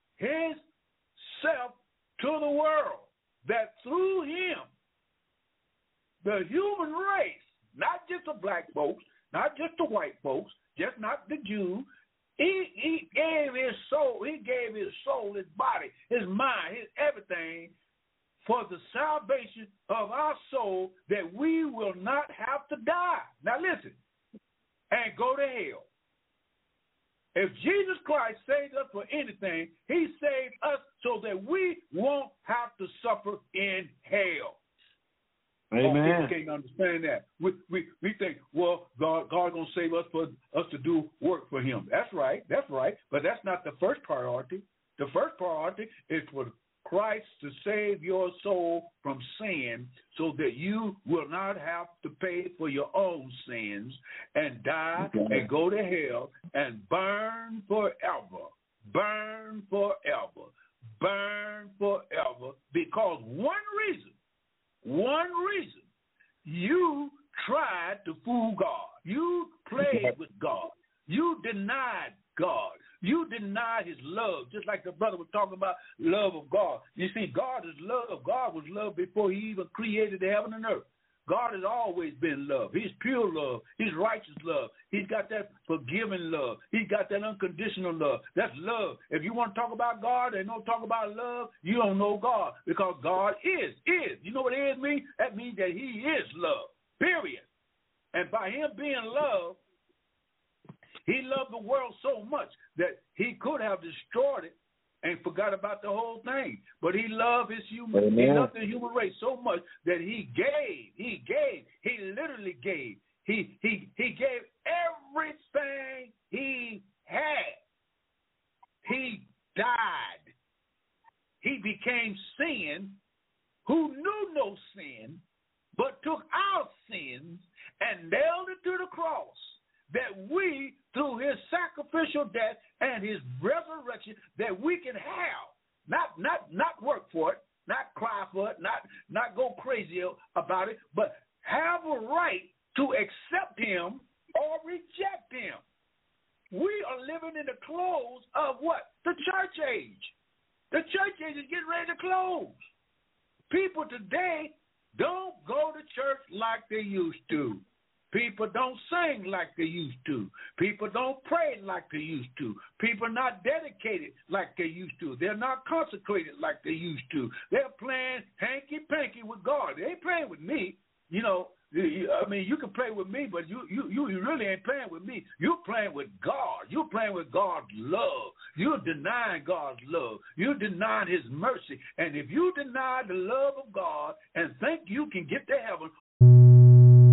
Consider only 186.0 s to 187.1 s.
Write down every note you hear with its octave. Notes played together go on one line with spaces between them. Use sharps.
B2